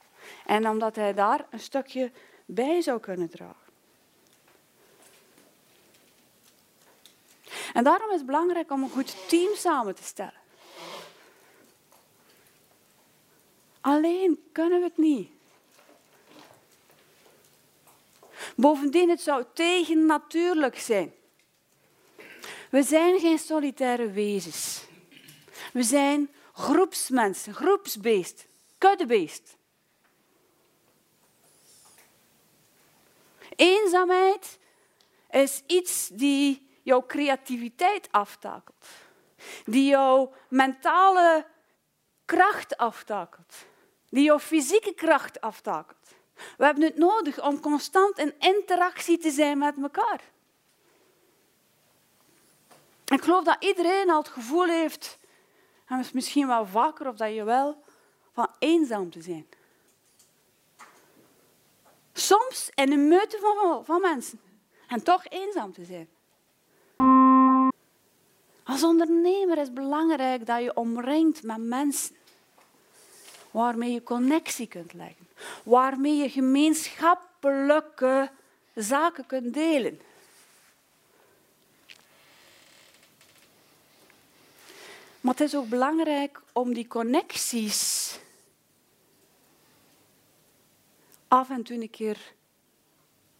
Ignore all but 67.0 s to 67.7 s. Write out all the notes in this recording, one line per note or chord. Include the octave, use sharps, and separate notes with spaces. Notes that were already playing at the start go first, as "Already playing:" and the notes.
Already playing: C4
C4